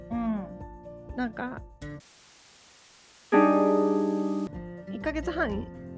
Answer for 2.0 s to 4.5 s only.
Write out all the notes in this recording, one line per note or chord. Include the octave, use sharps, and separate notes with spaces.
G3 D4 D#4 G4 G#4